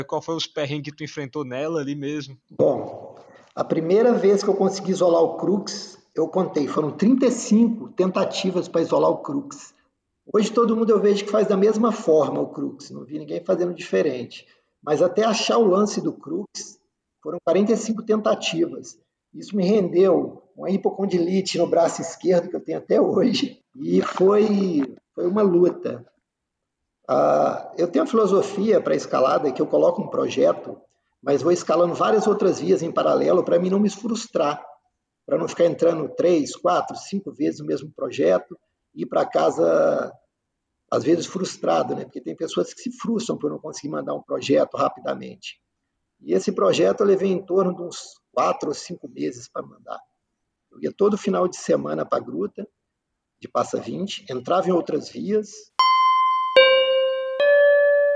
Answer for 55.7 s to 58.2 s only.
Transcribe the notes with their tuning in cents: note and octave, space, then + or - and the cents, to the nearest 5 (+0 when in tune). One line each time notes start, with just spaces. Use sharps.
C6 -20
C5 +10
D5 -35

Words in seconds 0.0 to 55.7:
Qual foi os perrengues que tu enfrentou nela ali mesmo? Bom, a primeira vez que eu consegui isolar o Crux, eu contei, foram 35 tentativas para isolar o Crux. Hoje todo mundo eu vejo que faz da mesma forma o Crux, não vi ninguém fazendo diferente. Mas até achar o lance do Crux, foram 45 tentativas. Isso me rendeu uma hipocondilite no braço esquerdo que eu tenho até hoje e foi, foi uma luta. Ah, eu tenho a filosofia para escalada que eu coloco um projeto, mas vou escalando várias outras vias em paralelo para mim não me frustrar, para não ficar entrando três, quatro, cinco vezes no mesmo projeto e ir para casa às vezes frustrado, né? Porque tem pessoas que se frustram por não conseguir mandar um projeto rapidamente. E esse projeto eu levei em torno de uns quatro ou cinco meses para mandar. Eu ia todo final de semana para a gruta, de Passa 20, entrava em outras vias,